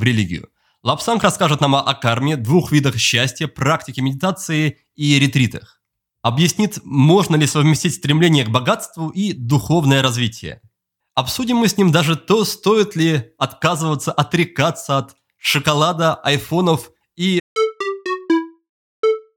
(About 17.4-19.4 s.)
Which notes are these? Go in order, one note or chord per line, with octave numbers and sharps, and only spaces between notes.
A4
G4
F#4
E4
A4